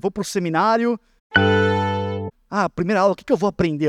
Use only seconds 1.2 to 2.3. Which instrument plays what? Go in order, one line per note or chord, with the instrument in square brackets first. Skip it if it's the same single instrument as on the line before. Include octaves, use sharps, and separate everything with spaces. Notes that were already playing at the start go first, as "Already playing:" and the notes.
[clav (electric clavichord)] G2 G5 [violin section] A4 [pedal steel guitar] B4 F#6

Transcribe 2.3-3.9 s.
ah, primeira aula, o que, que eu vou aprender?